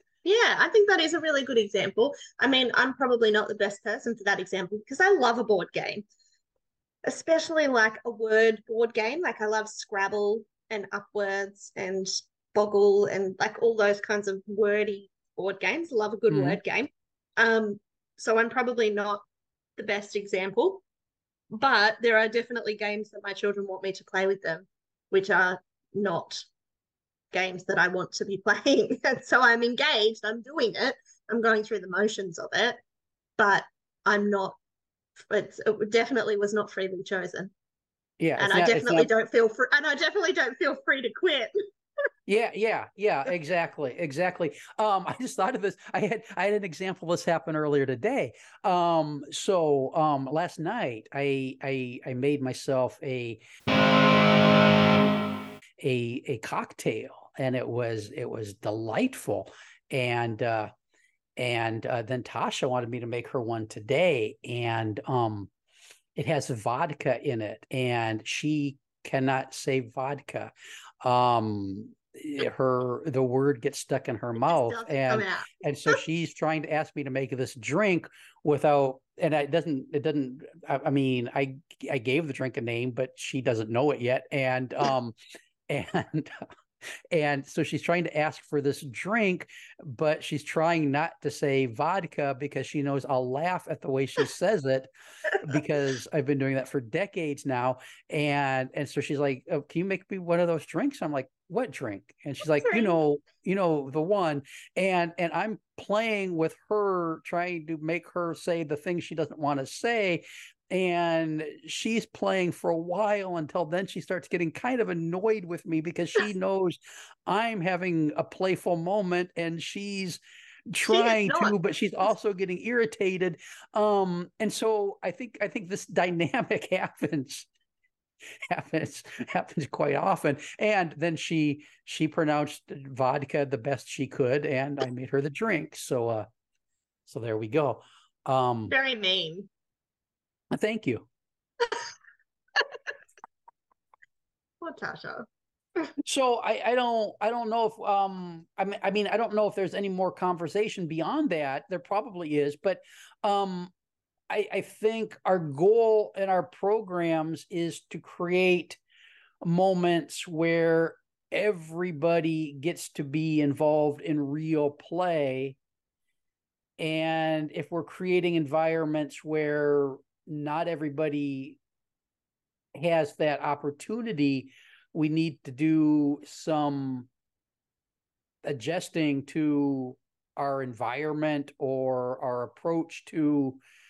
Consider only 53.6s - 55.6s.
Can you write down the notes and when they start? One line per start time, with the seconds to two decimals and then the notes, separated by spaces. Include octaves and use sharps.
53.68 G#3 C4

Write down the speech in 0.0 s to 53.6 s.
Yeah, I think that is a really good example. I mean, I'm probably not the best person for that example because I love a board game, especially like a word board game. Like I love Scrabble and Upwords and Boggle and like all those kinds of wordy board games. Love a good mm-hmm. word game. Um, so I'm probably not the best example, but there are definitely games that my children want me to play with them, which are not games that I want to be playing. and so I'm engaged, I'm doing it, I'm going through the motions of it, but I'm not, it's, it definitely was not freely chosen. Yeah. And I not, definitely not... don't feel free, and I definitely don't feel free to quit. Yeah, yeah, yeah, exactly, exactly. Um, I just thought of this. I had I had an example of this happen earlier today. Um, so um, last night I I I made myself a